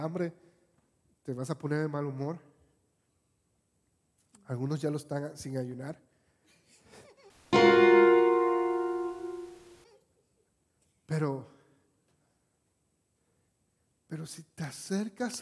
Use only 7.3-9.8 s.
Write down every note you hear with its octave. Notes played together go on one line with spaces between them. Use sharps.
F4 F#4 A#4 F5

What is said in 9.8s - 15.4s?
Pero, pero si te acercas